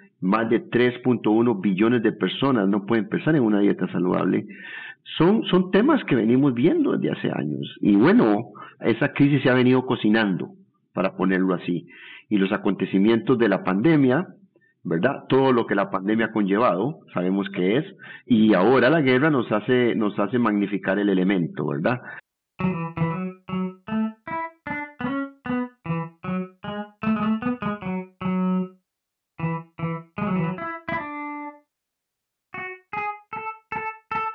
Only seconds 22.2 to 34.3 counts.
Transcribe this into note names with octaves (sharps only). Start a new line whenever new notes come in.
F#3
E3
E3
F#3
F#3
A3
E4
D4
B3
C#4
B3
E3
F#3
G#3
A3
G#3
A3
B3
G#3
F#3
F#3
E3
E3
G#3
F#3
E3
F#3
E4
E4
D4
F#4
G#4
A4
A4
A4